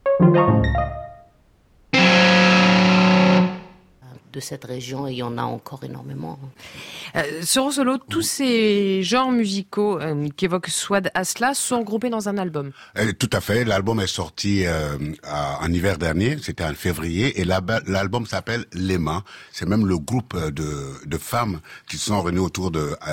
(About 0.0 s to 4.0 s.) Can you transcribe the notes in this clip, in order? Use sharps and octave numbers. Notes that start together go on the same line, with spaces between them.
C#5
D#3 F3 G3 F4
C5 D#5 F5 A5 A#5 C#6
A2 C#3
C#2 A#6
D#5 F5
F#3 C4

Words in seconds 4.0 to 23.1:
de cette région et il y en a encore énormément. Euh, sur Solo, tous ces genres musicaux euh, qu'évoque Swad Asla sont regroupés dans un album. Euh, tout à fait. L'album est sorti euh, en hiver dernier, c'était en février, et l'album s'appelle Les Mains. C'est même le groupe de, de femmes qui sont réunies autour de